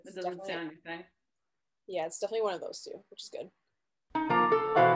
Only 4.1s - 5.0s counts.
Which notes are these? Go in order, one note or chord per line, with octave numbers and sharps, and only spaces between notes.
D#4
F3 A#3 A#5
A4
B2 E3 F#4 C5 F5 F#5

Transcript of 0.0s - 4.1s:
it doesn't sound anything. Yeah, it's definitely one of those two, which is good.